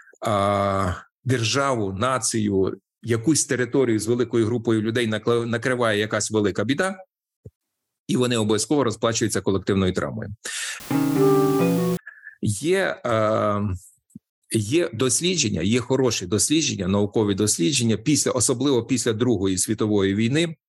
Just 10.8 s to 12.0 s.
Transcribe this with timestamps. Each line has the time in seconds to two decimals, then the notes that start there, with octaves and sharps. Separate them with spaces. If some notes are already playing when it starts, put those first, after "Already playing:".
10.91 C3 D#3 C#4
11.15 C2 D3 G4
11.59 B2 F3 B4
11.78 F#4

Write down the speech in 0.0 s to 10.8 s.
А, Державу, націю якусь територію з великою групою людей накриває якась велика біда, і вони обов'язково розплачуються колективною травмою.